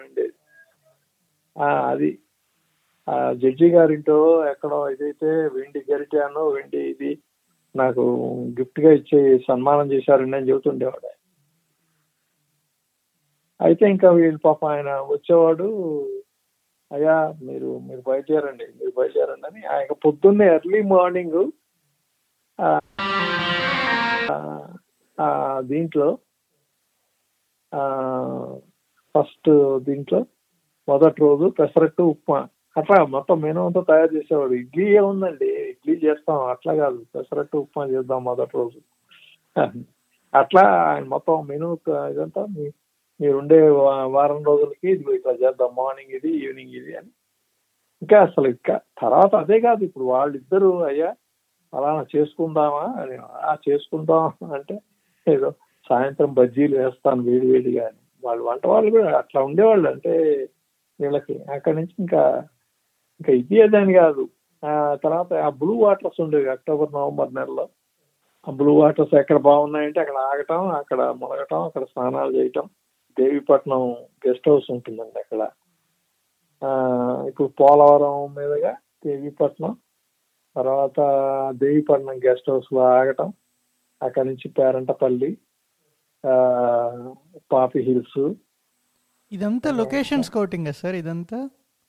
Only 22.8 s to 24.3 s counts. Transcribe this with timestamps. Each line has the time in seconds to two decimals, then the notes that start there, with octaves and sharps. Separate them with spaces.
22.99 G3
23.19 F3
23.39 F3
23.60 C4
23.67 C#4
23.74 C4
23.86 A#3